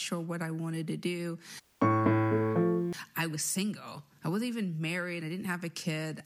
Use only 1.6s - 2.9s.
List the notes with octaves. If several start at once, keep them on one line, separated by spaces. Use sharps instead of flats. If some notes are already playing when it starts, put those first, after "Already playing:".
A2 C#6
A2
A3
F3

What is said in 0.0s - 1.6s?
sure what I wanted to do.